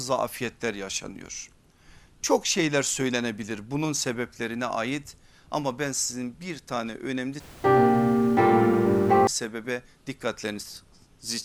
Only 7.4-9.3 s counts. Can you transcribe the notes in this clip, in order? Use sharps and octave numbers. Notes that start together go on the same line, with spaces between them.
C3 A#3 D4 G4
A#2
C3
A#2 G3 A#3 F4 A4
A2
A2
A#2
G2
A3 C4 G4 C5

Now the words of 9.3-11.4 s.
sebebe dikkatlerinizi